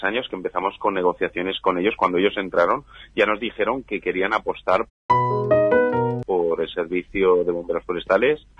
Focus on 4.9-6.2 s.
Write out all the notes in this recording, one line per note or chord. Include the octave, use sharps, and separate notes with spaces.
B2 B5
G#3
D#4 D#5
B3 B4
B2 A#4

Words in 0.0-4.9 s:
años que empezamos con negociaciones con ellos, cuando ellos entraron, ya nos dijeron que querían apostar